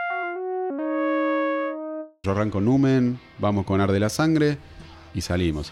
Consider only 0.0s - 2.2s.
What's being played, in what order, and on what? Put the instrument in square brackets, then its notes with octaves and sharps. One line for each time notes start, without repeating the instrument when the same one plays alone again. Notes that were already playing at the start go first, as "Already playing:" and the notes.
Already playing: [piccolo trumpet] F5
[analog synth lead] F#4
F4
F#4
C#4
[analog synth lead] D#4 [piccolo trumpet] C#5